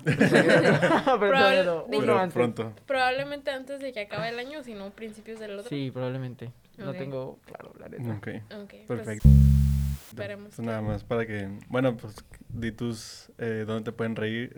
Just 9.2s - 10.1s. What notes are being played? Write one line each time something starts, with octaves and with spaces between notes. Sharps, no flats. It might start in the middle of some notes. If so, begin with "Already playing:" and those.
C#2